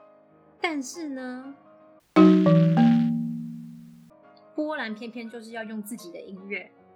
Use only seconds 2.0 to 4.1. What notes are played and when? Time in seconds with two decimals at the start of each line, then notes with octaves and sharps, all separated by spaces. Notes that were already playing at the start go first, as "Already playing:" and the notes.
2.16 F#3 D#4 F#4
2.46 E3
2.77 A#3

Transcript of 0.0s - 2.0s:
但是呢，